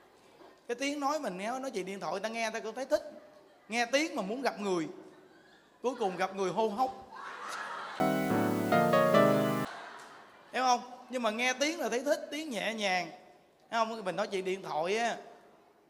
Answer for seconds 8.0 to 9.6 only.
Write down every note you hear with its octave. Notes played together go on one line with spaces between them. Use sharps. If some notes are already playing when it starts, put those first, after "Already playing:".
Already playing: D#3 G3 C4 E5 F#5
A2 F#3 B3 D4
D3 F3 A#3 D4 D#5 F5
C#5 D#5
C3 D#3 G#3 D5 E5